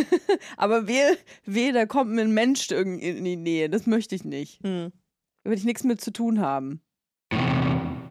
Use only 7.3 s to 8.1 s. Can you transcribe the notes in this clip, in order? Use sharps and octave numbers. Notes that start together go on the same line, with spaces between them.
E2 A2 C3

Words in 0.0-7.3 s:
aber weh, weh, da kommt mir ein Mensch irgendwie in die Nähe. Das möchte ich nicht. Hm. Da will ich nichts mit zu tun haben.